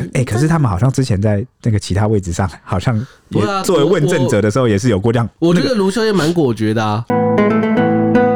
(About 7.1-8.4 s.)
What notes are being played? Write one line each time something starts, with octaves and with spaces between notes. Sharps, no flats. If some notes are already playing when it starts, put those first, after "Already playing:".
Already playing: A2 E3 B3
G#3
A3
A3
A2 E3 B3
B3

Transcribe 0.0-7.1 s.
哎、欸，可是他们好像之前在那个其他位置上， 好像也作为问政者的时候，也是有过这样。我，我觉得卢秀燕蛮果决的啊。